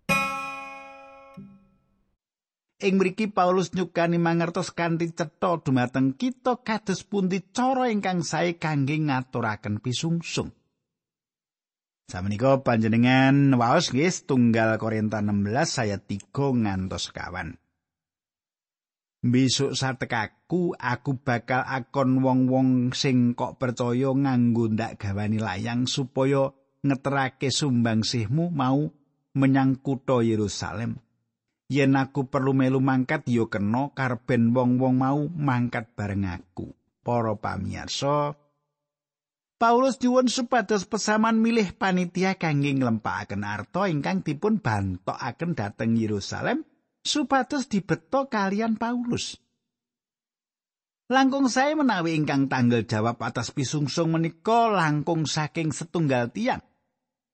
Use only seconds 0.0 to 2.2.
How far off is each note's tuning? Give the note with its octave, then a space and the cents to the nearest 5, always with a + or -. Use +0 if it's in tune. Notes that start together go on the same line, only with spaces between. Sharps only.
C#4 -30 E5 +0 G#5 -10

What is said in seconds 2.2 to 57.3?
Ing mriki Paulus nyukani mangertos kanthi cetha dumateng kita kados pundi cara ingkang sae kangge ngaturaken pisungsung. Samenika panjenengan waos nggih tunggal Korinta 16 ayat 3 ngantos kawan. Besok satekaku aku bakal akon wong-wong sing kok percaya nganggo ndak gawani layang supaya ngeterake sumbangsihmu mau menyang kutha Yerusalem. Yen aku perlu melu mangkat ya kena karben wong-wong mau mangkat bareng aku. Para pamirsa, Paulus diwon supados pesaman milih panitia kangge nglempakaken arta ingkang dipun bantokaken dhateng Yerusalem supados dibeto kalian Paulus. Langkung saya menawi ingkang tanggal jawab atas pisungsung menika langkung saking setunggal tiang.